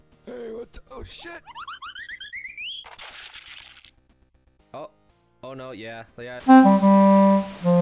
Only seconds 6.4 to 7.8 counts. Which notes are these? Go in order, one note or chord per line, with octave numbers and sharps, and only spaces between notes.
C4
G3
G3
F3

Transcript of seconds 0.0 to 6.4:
Hey, what? Oh shit! Oh, no, yeah, yeah.